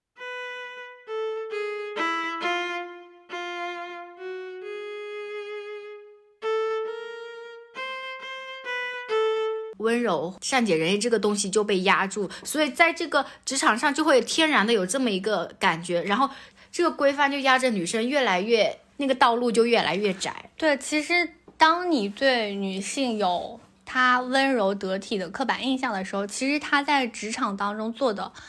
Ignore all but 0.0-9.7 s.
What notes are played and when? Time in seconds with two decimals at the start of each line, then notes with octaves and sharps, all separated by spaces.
0.18 B4
1.07 A4
1.51 G#4
1.96 E4
2.41 F4
3.30 F4
4.18 F#4
4.63 G#4
6.42 A4
6.86 A#4
7.75 C5
8.20 C5
8.65 B4
9.08 A4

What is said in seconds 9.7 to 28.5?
温柔、善解人意这个东西就被压住，所以在这个职场上就会天然的有这么一个感觉，然后这个规范就压着女生越来越那个道路就越来越窄。对，其实当你对女性有她温柔得体的刻板印象的时候，其实他在职场当中做的